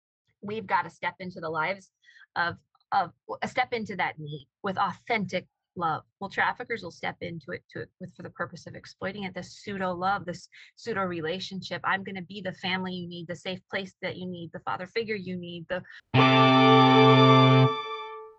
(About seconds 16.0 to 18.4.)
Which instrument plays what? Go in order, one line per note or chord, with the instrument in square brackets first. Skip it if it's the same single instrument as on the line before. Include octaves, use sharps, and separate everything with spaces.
[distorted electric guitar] C3 [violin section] A4 D6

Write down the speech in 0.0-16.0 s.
we've got to step into the lives of of a step into that need with authentic love. Well traffickers will step into it to it with for the purpose of exploiting it this pseudo love this pseudo relationship. I'm going to be the family you need the safe place that you need the father figure you need the